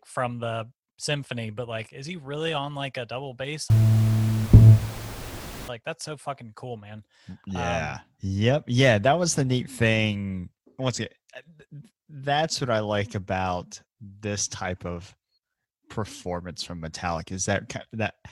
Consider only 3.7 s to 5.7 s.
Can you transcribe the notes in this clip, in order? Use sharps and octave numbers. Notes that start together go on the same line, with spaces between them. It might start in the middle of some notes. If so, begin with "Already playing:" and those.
Already playing: A2
A2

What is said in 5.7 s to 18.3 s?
Like, that's so fucking cool, man. Yeah. Um, yep. Yeah. That was the neat thing. Once again, that's what I like about this type of performance from Metallica is that ki- that